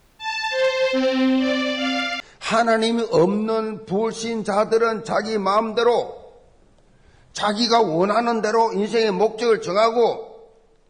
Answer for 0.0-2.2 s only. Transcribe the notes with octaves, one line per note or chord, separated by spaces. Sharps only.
A5
C5
C4
D5
F5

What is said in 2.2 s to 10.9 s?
하나님이 없는 불신 자들은 자기 마음대로 자기가 원하는 대로 인생의 목적을 정하고